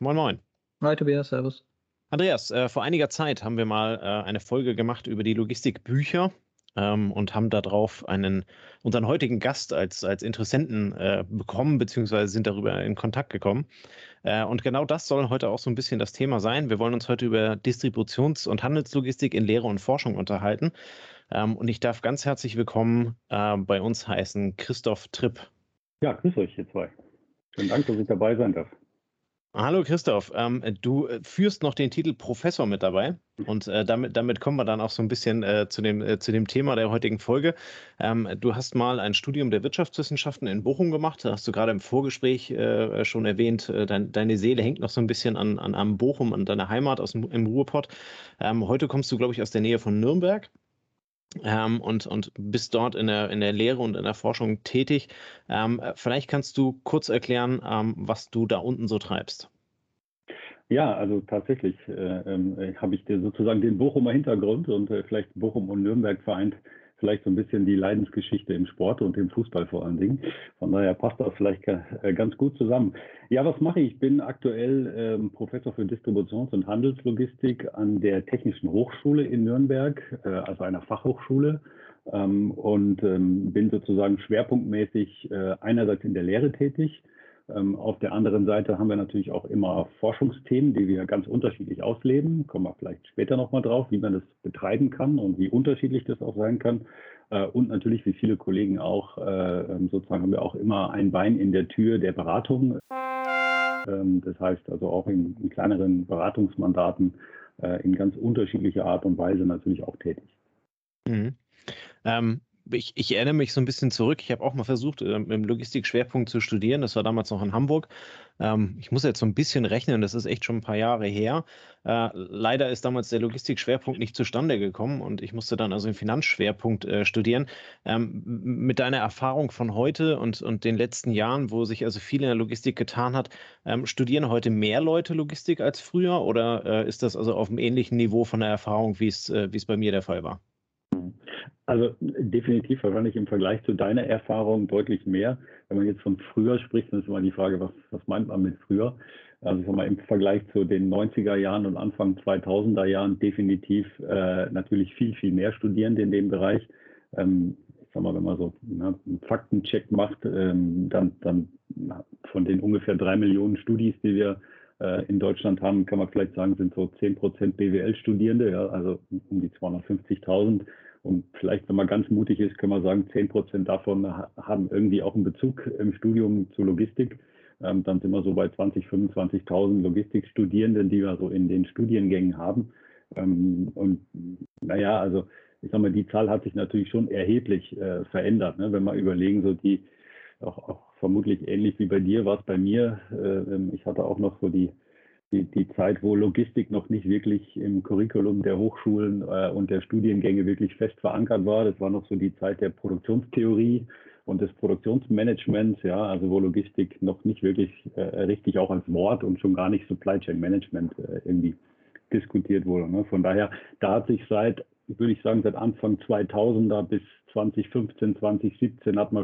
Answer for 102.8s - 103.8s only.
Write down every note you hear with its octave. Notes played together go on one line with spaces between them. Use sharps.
C4
F5